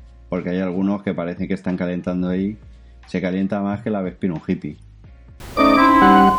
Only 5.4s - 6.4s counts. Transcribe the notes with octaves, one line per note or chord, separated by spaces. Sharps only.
A3 C#4 D#4 C5 D5 D#5 D6
C4 D#4 E4 C6
G3 F#5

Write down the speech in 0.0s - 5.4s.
Porque hay algunos que parece que están calentando ahí, se calienta más que la Vespino un hippie.